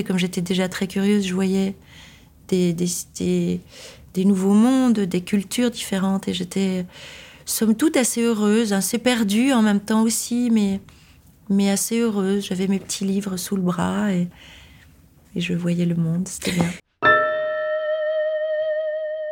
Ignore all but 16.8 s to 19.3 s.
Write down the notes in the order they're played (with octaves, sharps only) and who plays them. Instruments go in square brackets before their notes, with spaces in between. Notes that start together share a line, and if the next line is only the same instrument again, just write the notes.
[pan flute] D#5 [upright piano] E6 A6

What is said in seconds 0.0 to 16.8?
Et comme j'étais déjà très curieuse, je voyais des, des, des nouveaux mondes, des cultures différentes. Et j'étais somme toute assez heureuse, assez perdue en même temps aussi, mais, mais assez heureuse. J'avais mes petits livres sous le bras et, et je voyais le monde, c'était bien.